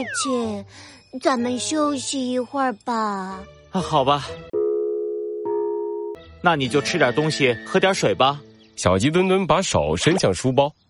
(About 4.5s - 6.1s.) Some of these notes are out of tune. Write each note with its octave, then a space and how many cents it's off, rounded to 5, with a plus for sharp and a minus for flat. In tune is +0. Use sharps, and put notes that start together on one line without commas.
F4 +0 G#4 +25 B4 +0
F4 -5 G#4 +5 A#5 +0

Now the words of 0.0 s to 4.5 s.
气，咱们休息一会儿吧。啊，好吧，